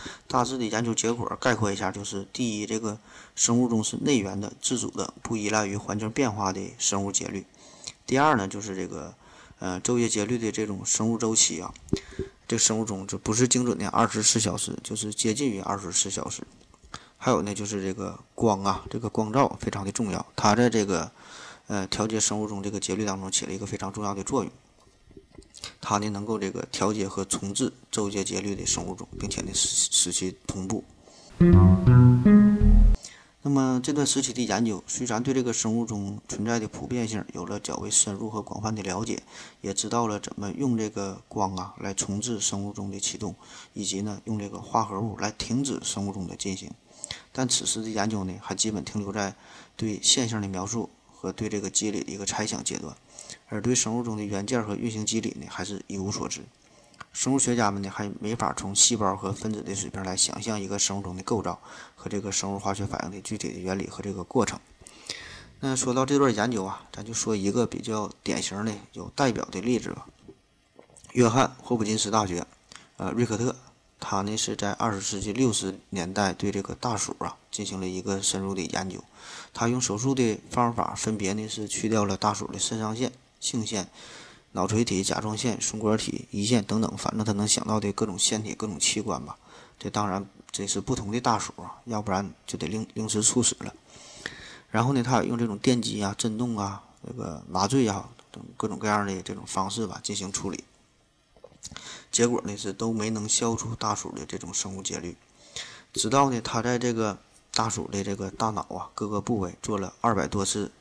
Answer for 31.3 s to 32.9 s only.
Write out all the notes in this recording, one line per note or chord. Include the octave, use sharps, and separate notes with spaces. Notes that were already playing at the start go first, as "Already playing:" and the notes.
F3
F#2
B2
G#3
D#1